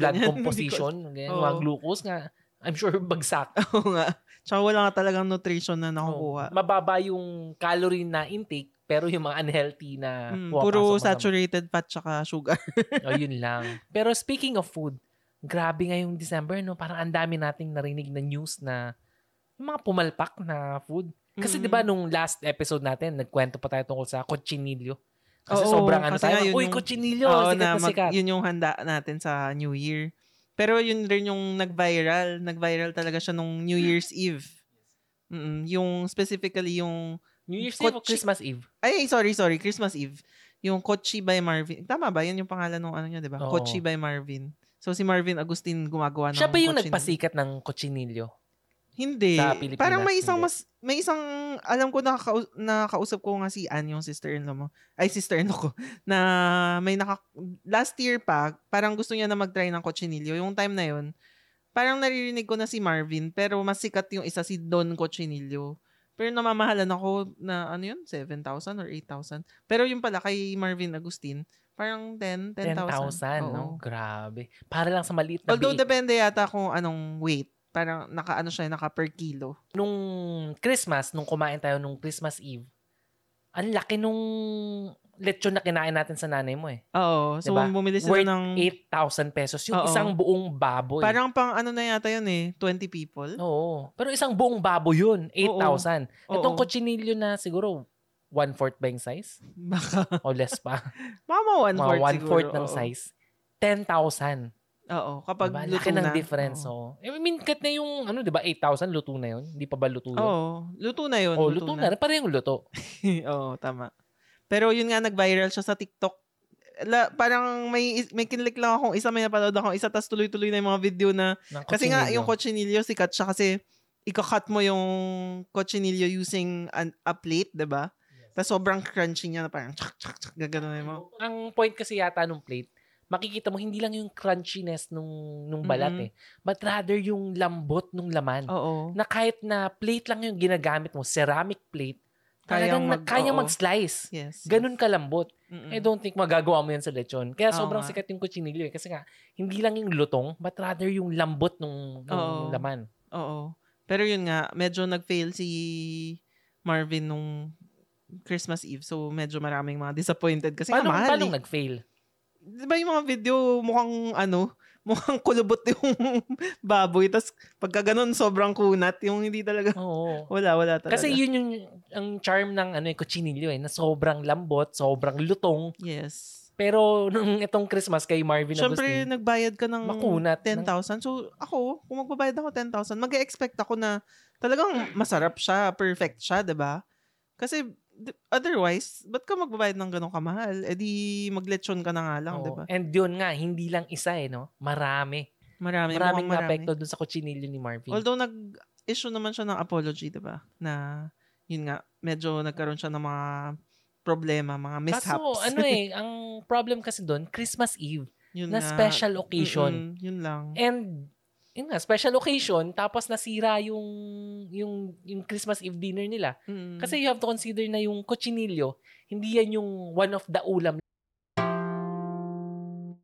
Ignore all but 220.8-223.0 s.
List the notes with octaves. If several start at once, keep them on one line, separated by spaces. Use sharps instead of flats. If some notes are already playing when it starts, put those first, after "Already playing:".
F3 E4 G4